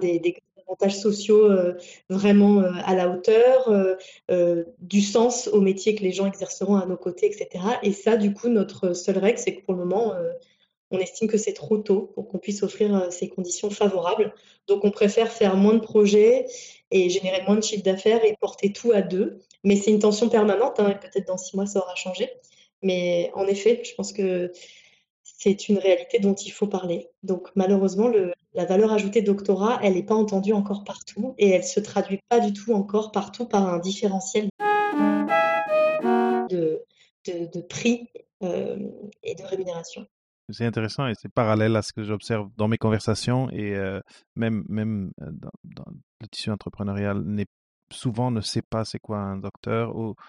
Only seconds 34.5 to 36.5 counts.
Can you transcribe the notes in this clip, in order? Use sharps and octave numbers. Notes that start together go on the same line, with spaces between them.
G#4
G#3 D4
E5 G#5
D#5
A#3 F#4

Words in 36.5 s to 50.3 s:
de, de, prix euh, et de rémunération c'est intéressant et c'est parallèle à ce que j'observe dans mes conversations et euh, même même euh, dans, le tissu entrepreneurial souvent ne sait pas c'est quoi un docteur